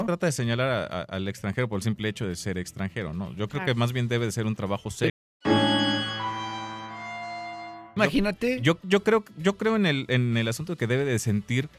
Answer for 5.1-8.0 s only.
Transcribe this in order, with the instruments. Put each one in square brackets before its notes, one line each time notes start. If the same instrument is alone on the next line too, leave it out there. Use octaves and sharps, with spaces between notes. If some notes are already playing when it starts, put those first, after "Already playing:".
[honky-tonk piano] D#2 A2 E3 [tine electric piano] G#3 C#4 D4 [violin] F#6 G#6
[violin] G5 [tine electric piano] B5
[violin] F5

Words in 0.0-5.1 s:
se trata de señalar a- a- al extranjero por el simple hecho de ser extranjero, ¿no. Yo creo Claro. que más bien debe de ser un trabajo serio.